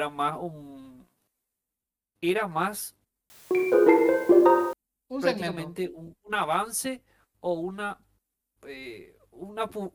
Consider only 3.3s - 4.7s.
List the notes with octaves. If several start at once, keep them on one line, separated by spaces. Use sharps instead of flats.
F#4 D7
F4 G#4 B4 C5
E4 A#4 B4 A5 C7
C5
F4 G4 D5
C5 A#5 D#6